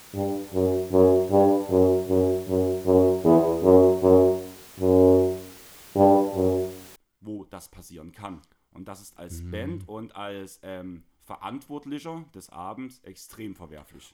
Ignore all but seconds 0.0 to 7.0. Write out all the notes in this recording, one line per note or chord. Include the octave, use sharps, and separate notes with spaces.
G2
F#2
F#2
G2
F#2
F#2
F#2
F#2
E2
F#2
F#2
F#2
G2
F#2